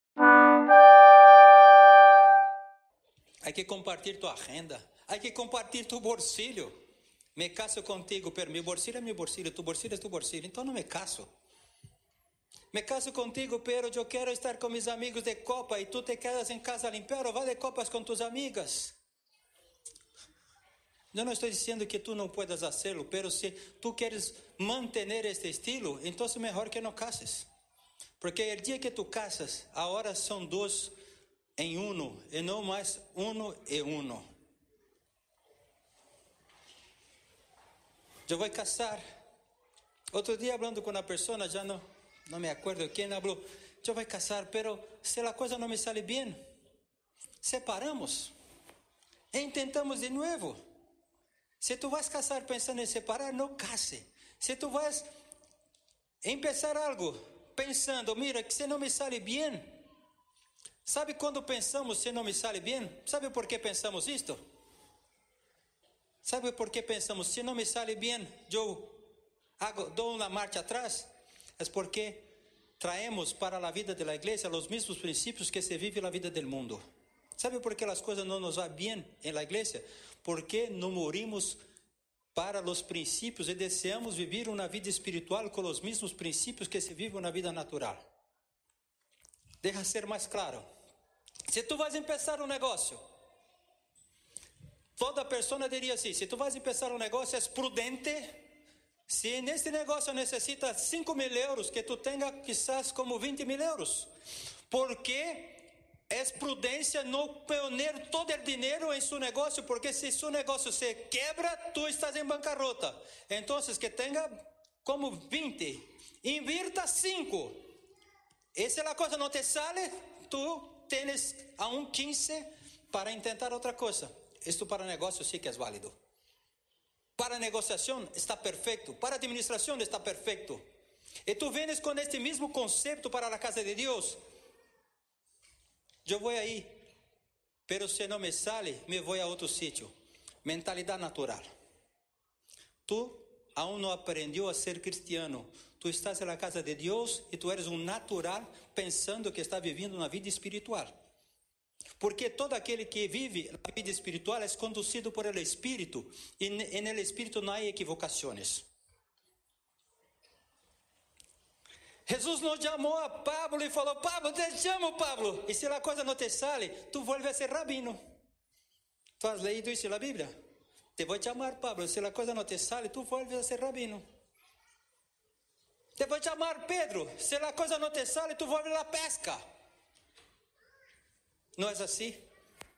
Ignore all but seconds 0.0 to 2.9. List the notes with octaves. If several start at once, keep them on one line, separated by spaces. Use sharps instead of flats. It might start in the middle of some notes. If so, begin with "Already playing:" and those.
B3 D4
D5 G5